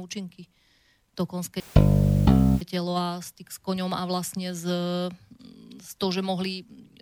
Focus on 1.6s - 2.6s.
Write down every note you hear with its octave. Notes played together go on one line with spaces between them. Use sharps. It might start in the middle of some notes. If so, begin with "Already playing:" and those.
G1
C2